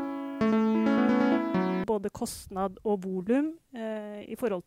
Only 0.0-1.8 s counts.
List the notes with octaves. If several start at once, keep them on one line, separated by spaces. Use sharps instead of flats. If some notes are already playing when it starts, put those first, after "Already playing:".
Already playing: C#4 E4
A3
A3
E4
C#4
B3
B3
C#4
E4
F#3